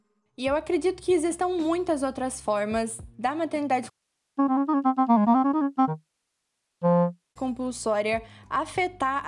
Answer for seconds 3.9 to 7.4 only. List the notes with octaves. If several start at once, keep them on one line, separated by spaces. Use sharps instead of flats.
C#4
C4
C#4
D#4
C#4
C4
C4
A#3
G#3
A#3
C4
C#4
D#4
C#4
C4
D#3
F3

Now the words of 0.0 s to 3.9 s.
E eu acredito que existam muitas outras formas da maternidade